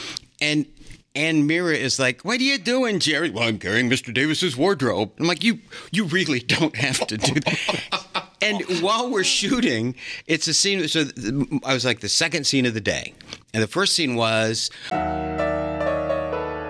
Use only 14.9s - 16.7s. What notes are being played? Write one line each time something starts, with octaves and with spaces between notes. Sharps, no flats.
D#2 D#3 F#3 E5 F#5
D5 E5
D5
C#5 D#5
C#5 D#5
A4 B4